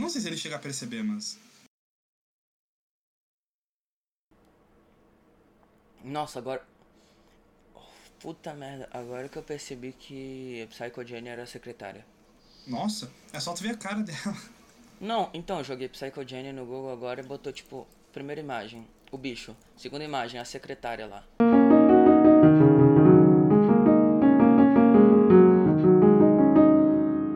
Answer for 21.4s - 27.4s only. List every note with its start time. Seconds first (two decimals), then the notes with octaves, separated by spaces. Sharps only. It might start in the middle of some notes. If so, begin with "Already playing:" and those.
Already playing: A#3
21.52 C#4
21.70 D#4
21.89 F#4
22.06 D#4
22.24 D#4
22.43 D#3
22.60 C#3
22.79 C#3
22.96 D#3
23.05 F#3
23.14 D#3
23.23 F#3
23.50 G#3
23.68 A#3
23.86 D#4
24.22 C#4
24.40 A#3
24.58 C#4
24.76 A#3
24.94 G#3
25.11 G#3
25.30 F#3
25.66 D#3
25.84 F#3
26.02 G#3
26.20 D#4
26.38 C#4
26.56 D#4